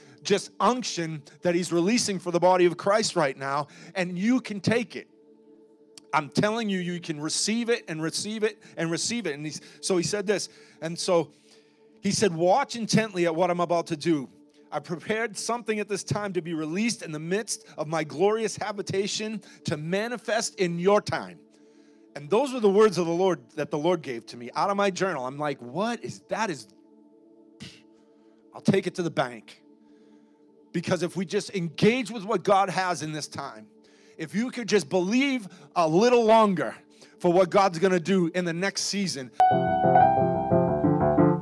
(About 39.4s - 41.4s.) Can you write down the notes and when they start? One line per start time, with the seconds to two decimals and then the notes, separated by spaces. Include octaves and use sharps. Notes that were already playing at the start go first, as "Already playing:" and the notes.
Already playing: F#5
39.51 C3 F3
39.67 C2
39.83 C3 F3
39.95 F#5
40.00 C2 G5
40.17 C3 F3
40.34 C2
40.50 C3 F3
40.67 D2
40.84 D3 F3
41.00 D2
41.18 D3 F3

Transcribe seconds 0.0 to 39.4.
just unction that He's releasing for the body of Christ right now. And you can take it. I'm telling you, you can receive it and receive it and receive it. And he's, so he said this. And so he said, Watch intently at what I'm about to do I prepared something at this time to be released in the midst of my glorious habitation to manifest in your time. And those were the words of the Lord that the Lord gave to me out of my journal. I'm like, what is that? Is I'll take it to the bank. Because if we just engage with what God has in this time, if you could just believe a little longer, for what God's gonna do in the next season.